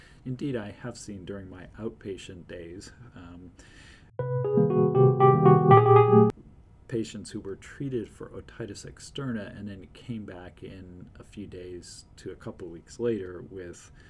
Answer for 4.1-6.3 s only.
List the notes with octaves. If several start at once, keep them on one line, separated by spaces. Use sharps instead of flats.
C3 B4
G#4
D#3 G3 A#3
F#4
C3 G4
G4
D#3 G3 A#3
F#4
A#2 G4
G#4
G4
G#4
F#3 A3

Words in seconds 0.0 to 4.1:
indeed, I have seen during my outpatient days. Um,